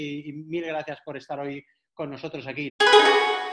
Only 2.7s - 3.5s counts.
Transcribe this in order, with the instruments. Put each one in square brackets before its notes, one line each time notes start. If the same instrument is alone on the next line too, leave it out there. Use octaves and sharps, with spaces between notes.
[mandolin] G#4
B4
G#4
D#4
F#4